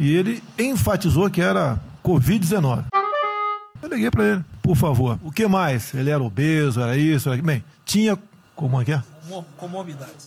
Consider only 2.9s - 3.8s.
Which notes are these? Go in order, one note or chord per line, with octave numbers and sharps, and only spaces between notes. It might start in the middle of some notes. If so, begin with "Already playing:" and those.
G4
G#4
D5
G#4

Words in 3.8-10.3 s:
Eu liguei para ele, por favor. O que mais? Ele era obeso, era isso, era... Bem, tinha. Como é que é? Comorbidades.